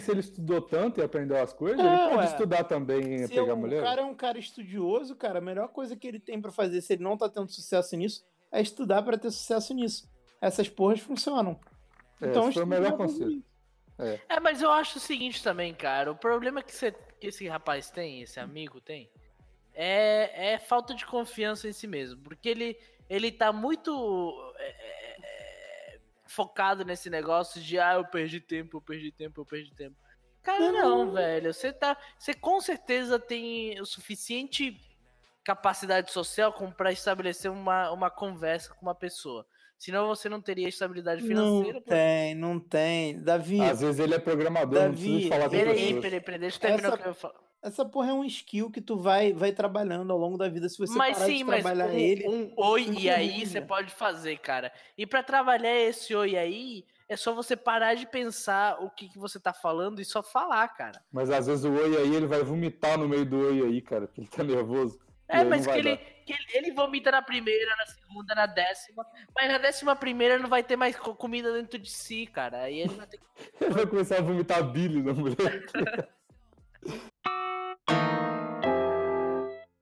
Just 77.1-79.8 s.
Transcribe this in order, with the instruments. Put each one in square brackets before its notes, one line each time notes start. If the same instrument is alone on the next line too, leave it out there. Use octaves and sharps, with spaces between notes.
[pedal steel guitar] F#4 D6 E6
[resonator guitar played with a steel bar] D#3 E3 D#4 [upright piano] A3 A#3 F5 [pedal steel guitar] C#6 G6
[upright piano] F2 C4 G#5 [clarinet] G4 [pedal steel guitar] E5